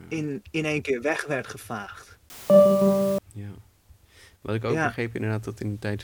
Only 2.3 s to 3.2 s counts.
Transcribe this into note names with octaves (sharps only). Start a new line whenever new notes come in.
G3 D5
G3
G3